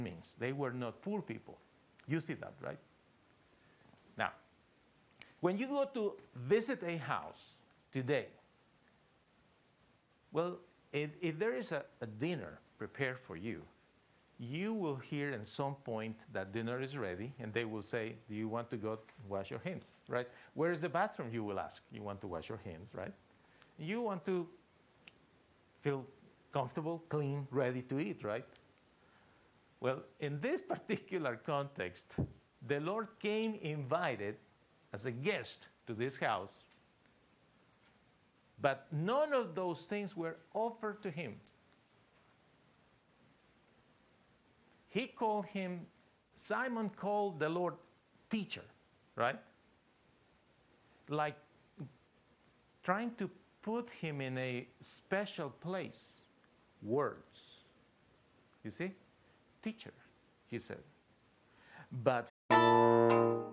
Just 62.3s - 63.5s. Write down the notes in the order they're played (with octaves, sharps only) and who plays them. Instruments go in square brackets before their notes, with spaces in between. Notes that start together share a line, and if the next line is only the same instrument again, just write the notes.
[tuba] A#2 [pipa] E4 A4 [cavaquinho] D5 A5 B5
[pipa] D#3 G#3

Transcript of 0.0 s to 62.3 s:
means. They were not poor people. You see that, right? Now, when you go to visit a house today, well, if, if there is a, a dinner prepared for you, you will hear at some point that dinner is ready, and they will say, Do you want to go wash your hands? Right? Where is the bathroom? You will ask. You want to wash your hands, right? You want to feel comfortable, clean, ready to eat, right? Well, in this particular context, the Lord came invited as a guest to this house, but none of those things were offered to him. He called him, Simon called the Lord teacher, right? Like trying to put him in a special place. Words. You see? teacher, he said. But